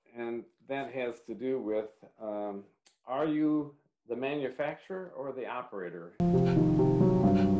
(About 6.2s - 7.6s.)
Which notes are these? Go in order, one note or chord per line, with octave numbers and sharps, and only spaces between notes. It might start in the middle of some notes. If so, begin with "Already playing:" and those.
Already playing: F3
C3
D#3
C3
F#3
G2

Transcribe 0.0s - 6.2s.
and that has to do with um, are you the manufacturer or the operator?